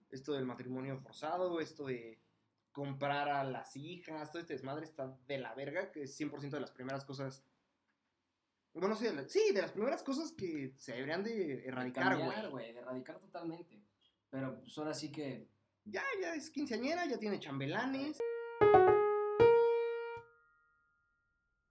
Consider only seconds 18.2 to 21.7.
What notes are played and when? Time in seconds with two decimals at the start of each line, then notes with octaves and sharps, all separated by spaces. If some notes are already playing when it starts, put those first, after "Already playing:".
Already playing: A#4
18.61 G#4
18.74 F#4
18.87 G#4
19.40 A#4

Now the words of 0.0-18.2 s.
Esto del matrimonio forzado, esto de comprar a las hijas, todo este desmadre está de la verga, que es 100% de las primeras cosas... Bueno, sí de, la- sí, de las primeras cosas que se deberían de erradicar, güey. güey, de erradicar totalmente. Pero pues ahora sí que... Ya, ya es quinceañera, ya tiene chambelanes.